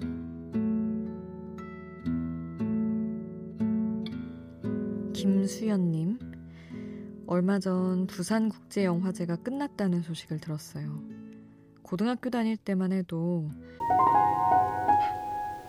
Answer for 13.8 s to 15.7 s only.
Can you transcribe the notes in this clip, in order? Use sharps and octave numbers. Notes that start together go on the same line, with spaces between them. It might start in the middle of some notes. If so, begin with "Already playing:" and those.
Already playing: A#5
F#5
C6
A#5
G#5
F#5
G#5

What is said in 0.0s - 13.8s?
김수연님, 얼마 전 부산국제영화제가 끝났다는 소식을 들었어요. 고등학교 다닐 때만 해도